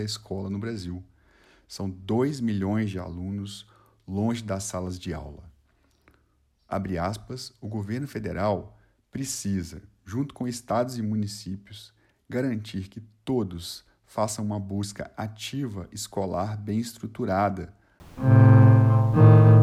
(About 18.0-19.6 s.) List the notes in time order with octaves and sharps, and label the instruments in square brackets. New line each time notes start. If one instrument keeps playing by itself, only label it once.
[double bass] A2 C3
A2 D#3